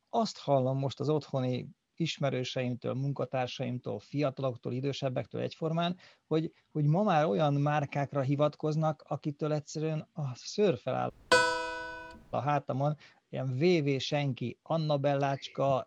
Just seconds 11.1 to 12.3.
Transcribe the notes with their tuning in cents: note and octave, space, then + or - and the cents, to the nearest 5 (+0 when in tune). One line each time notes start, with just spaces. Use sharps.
E4 -25 B4 +20